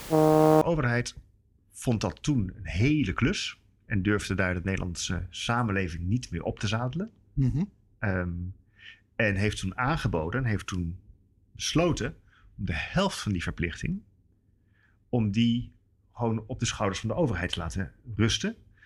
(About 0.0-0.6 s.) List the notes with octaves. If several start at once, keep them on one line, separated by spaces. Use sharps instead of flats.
D#3